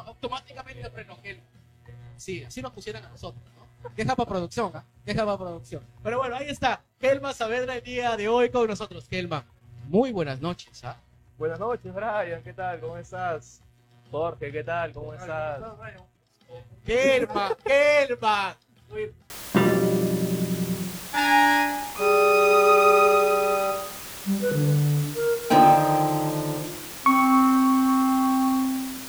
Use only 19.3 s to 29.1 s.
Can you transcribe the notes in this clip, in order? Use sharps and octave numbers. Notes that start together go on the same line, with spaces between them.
B1 F2 G3
D4 G#5 A#5
G3 G#4 D#6
G3
B4
D3
A#4
D#2 D3 D#3 F3 D#4 G5
C4 C#6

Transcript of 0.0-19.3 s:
Automáticamente frenó. Kel- Sí, así nos pusieran a nosotros, ¿no? Deja para producción, ¿ah? Deja para producción. Pero bueno, ahí está. Kelman Saavedra el día de hoy con nosotros. Kelman, muy buenas noches, ¿ah? Buenas noches, Brian. ¿Qué tal? ¿Cómo estás? Jorge, ¿qué tal? ¿Cómo estás? Kelman, Kelman.